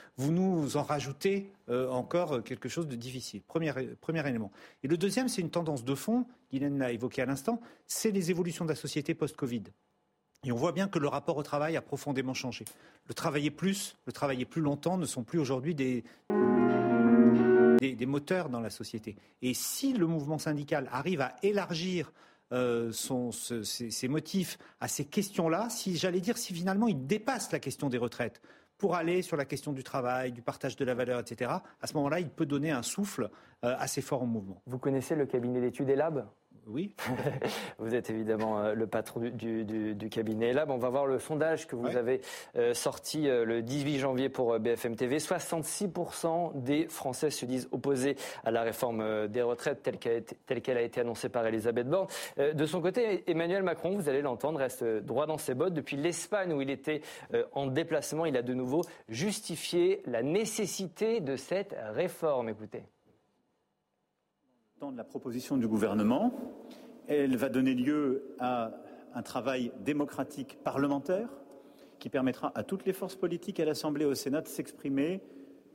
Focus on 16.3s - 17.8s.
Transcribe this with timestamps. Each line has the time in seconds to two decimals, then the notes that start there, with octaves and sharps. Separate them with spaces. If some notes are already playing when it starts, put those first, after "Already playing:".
Already playing: G#3 D#4 F#4
16.41 B2
16.57 F4
16.73 B2
16.90 A#3
17.06 B2
17.22 D#4
17.39 F#4
17.55 A#3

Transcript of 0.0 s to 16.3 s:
vous nous en rajoutez euh, encore quelque chose de difficile. Premier, premier élément. Et le deuxième, c'est une tendance de fond, Guylaine l'a évoqué à l'instant, c'est les évolutions de la société post-Covid. Et on voit bien que le rapport au travail a profondément changé. Le travailler plus, le travailler plus longtemps ne sont plus aujourd'hui des,